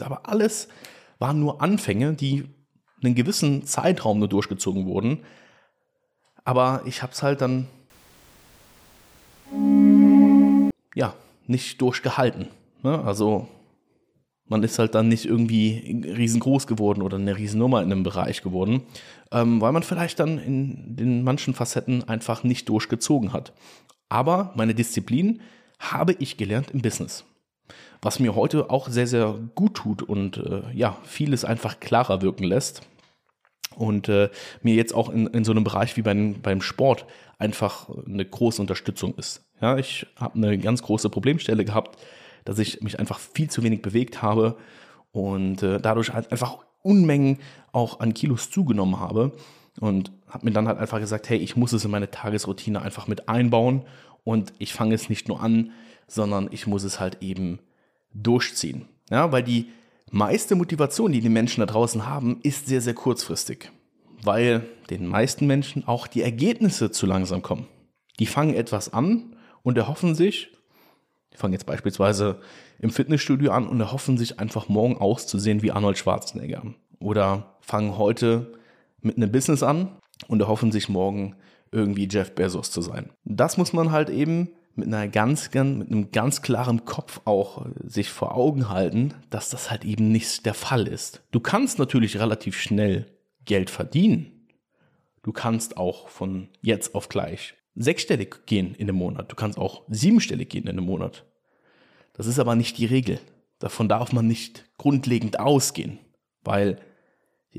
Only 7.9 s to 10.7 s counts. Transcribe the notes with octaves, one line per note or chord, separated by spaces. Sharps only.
G#3 C#4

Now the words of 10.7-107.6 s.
ja, nicht durchgehalten. Ne? Also man ist halt dann nicht irgendwie riesengroß geworden oder eine Riesennummer in einem Bereich geworden, ähm, weil man vielleicht dann in den manchen Facetten einfach nicht durchgezogen hat. Aber meine Disziplin habe ich gelernt im Business. Was mir heute auch sehr, sehr gut tut und äh, ja, vieles einfach klarer wirken lässt. Und äh, mir jetzt auch in, in so einem Bereich wie beim, beim Sport einfach eine große Unterstützung ist. Ja, ich habe eine ganz große Problemstelle gehabt, dass ich mich einfach viel zu wenig bewegt habe und äh, dadurch halt einfach Unmengen auch an Kilos zugenommen habe und habe mir dann halt einfach gesagt, hey, ich muss es in meine Tagesroutine einfach mit einbauen und ich fange es nicht nur an, sondern ich muss es halt eben durchziehen. Ja, weil die meiste Motivation, die die Menschen da draußen haben, ist sehr, sehr kurzfristig. Weil den meisten Menschen auch die Ergebnisse zu langsam kommen. Die fangen etwas an und erhoffen sich, die fangen jetzt beispielsweise im Fitnessstudio an und erhoffen sich einfach morgen auszusehen wie Arnold Schwarzenegger. Oder fangen heute mit einem Business an und erhoffen sich morgen irgendwie Jeff Bezos zu sein. Das muss man halt eben mit einer ganz, ganz, mit einem ganz klaren Kopf auch sich vor Augen halten, dass das halt eben nicht der Fall ist. Du kannst natürlich relativ schnell Geld verdienen. Du kannst auch von jetzt auf gleich sechsstellig gehen in einem Monat. Du kannst auch siebenstellig gehen in einem Monat. Das ist aber nicht die Regel. Davon darf man nicht grundlegend ausgehen, weil die